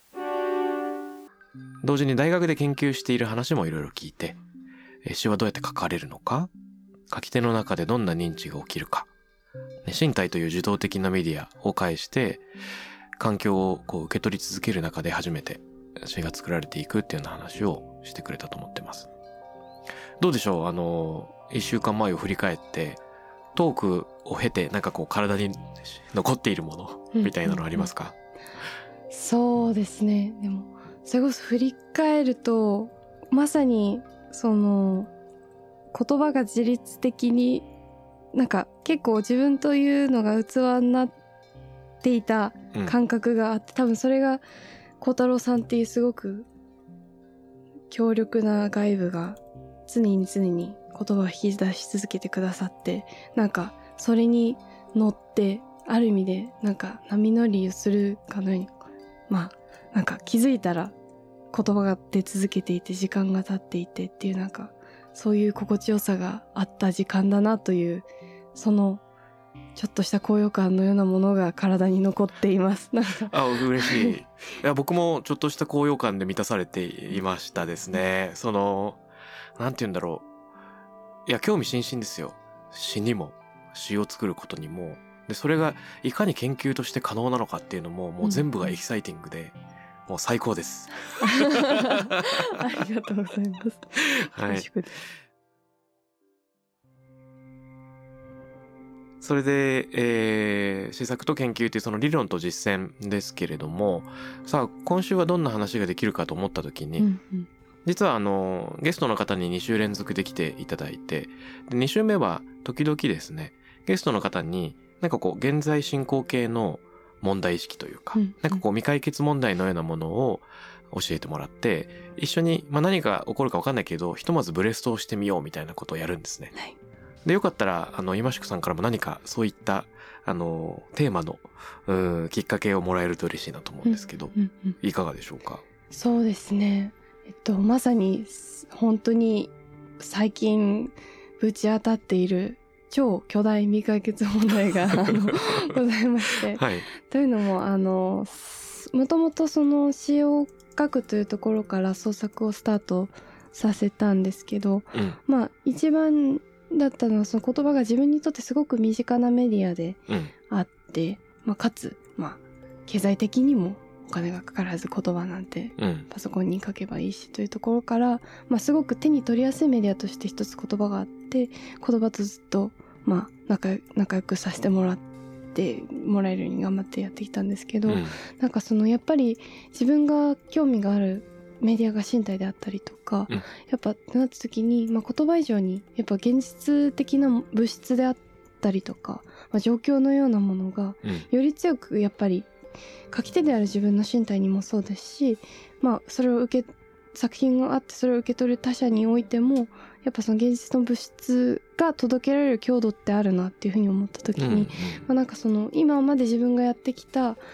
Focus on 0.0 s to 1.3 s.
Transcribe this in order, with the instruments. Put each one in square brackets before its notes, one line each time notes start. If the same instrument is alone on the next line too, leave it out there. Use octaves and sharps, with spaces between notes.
[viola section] D4 F#4 G4